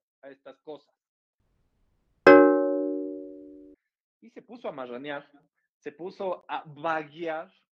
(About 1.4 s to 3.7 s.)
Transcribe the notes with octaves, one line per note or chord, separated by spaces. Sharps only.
D4 F#4 A#4 C#5